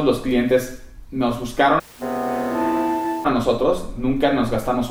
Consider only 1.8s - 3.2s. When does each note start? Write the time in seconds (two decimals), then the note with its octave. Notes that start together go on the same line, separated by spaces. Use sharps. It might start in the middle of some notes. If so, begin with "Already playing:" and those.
2.01 C#2 C3 B3
2.53 E4 A5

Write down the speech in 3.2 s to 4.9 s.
a nosotros, nunca nos gastamos